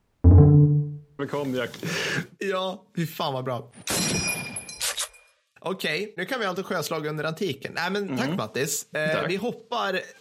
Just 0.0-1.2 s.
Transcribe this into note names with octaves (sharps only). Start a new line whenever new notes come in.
F2
F#2
D3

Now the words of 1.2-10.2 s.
med konjak. Ja, fy fan vad bra. Okej, nu kan vi alltid sjöslag under antiken. Nej, men tack Mattis. Eh, Tack. Vi hoppar